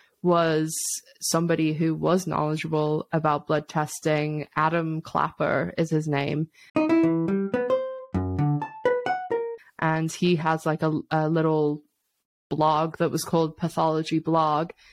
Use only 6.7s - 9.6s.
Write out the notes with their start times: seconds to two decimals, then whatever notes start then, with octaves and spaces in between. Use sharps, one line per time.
6.76 D#4
6.89 E4
7.03 E3
7.28 G3
7.54 B3
7.70 C5
8.14 F#2
8.39 D3
8.62 A5
8.85 B4
9.06 F#5
9.31 A#4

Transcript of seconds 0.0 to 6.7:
was somebody who was knowledgeable about blood testing. Adam Clapper is his name.